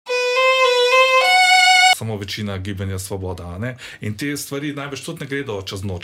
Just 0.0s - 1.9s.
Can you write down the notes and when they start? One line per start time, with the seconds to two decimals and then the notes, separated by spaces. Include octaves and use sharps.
0.08 B4
0.36 C5
0.64 B4
0.92 C5
1.21 F#5